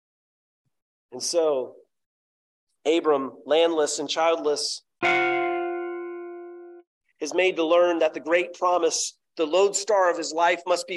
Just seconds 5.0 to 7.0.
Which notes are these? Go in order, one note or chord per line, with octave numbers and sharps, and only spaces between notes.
F4 C5 F5 F#5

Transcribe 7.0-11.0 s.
is made to learn that the great promise, the lodestar of his life, must be